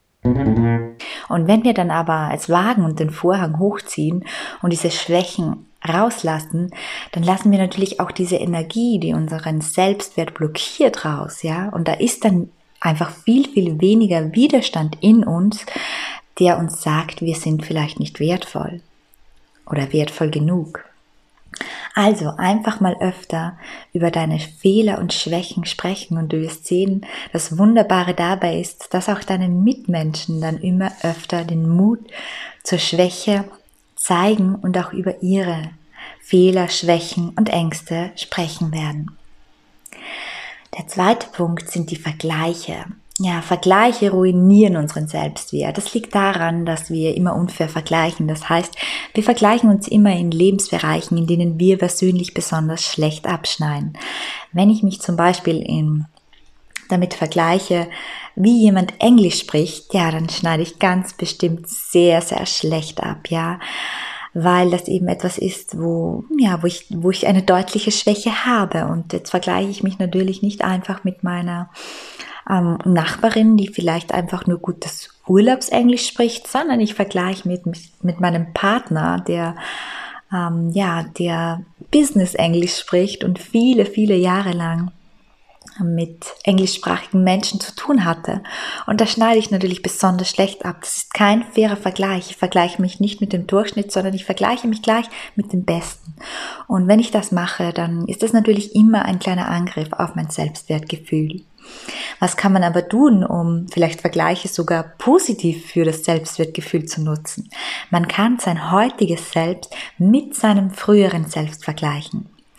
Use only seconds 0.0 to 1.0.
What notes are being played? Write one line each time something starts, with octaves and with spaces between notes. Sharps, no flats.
B2
C#3
A2
A#2